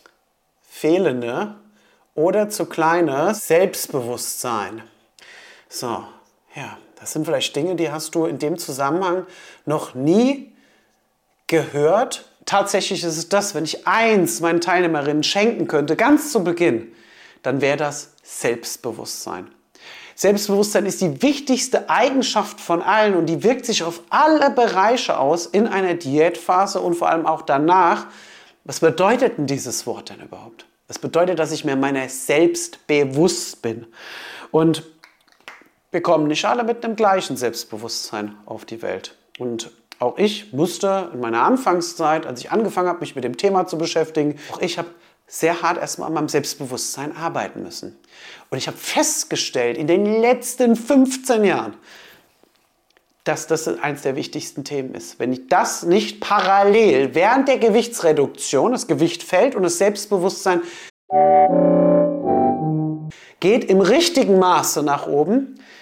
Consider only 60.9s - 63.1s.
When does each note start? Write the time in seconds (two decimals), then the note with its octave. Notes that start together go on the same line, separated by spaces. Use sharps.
61.10 D#2 G4 D5 F#5
61.47 F3 C4 D4 G#4 C#5 D5
62.22 G1 A2 B3 F#4 E5 G5
62.58 D#3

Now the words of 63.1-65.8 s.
geht im richtigen Maße nach oben,